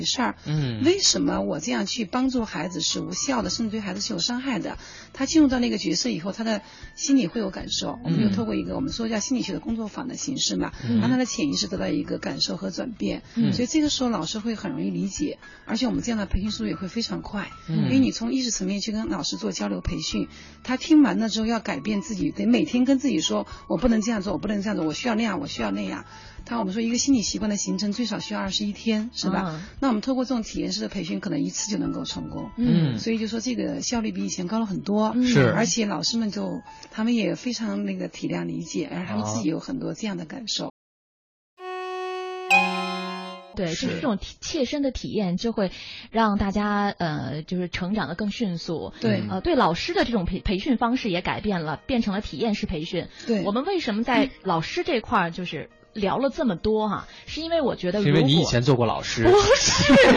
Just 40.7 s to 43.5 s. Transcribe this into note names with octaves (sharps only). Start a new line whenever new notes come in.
F#4
F#3 F4 G5 G#5 C6 D#7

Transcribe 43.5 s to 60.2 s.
对，就是这种切身的体验，就会让大家呃，就是成长的更迅速。对，呃，对老师的这种培培训方式也改变了，变成了体验式培训。对，我们为什么在 老师这块儿就是？聊了这么多哈，是因为我觉得，因为你以前做过老师，不是？